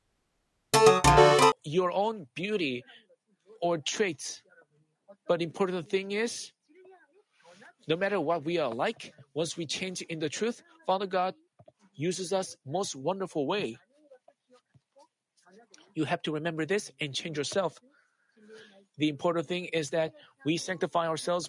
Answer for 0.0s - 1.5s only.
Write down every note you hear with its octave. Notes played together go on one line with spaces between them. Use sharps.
A3 A4
F#3 D#6
A#1 D3 F3
F#4 A4 D5
C4 A4 B5 D#6